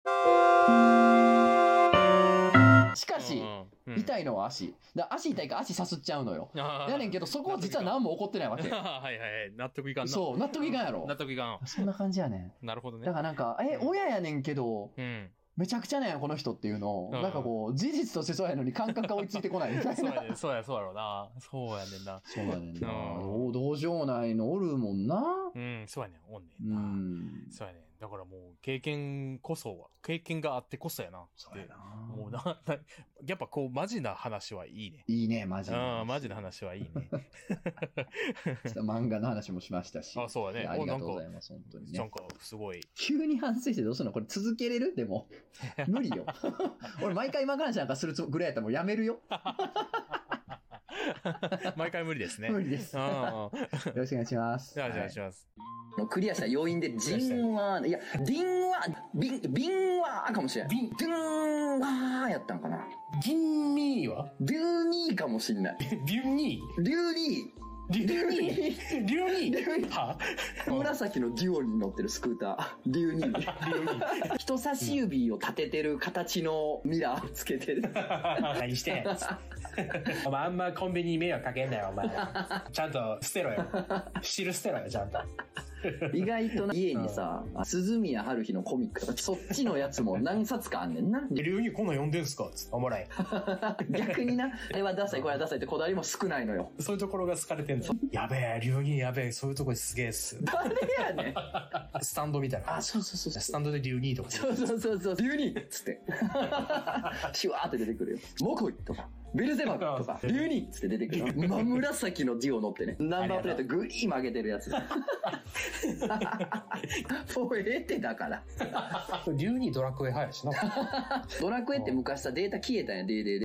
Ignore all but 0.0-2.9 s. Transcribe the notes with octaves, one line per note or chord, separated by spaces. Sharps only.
G4 C5 F5
F4 B4
A#3
F#3 D5 A#5 C6 D6
A2 C4 E5 E6 F6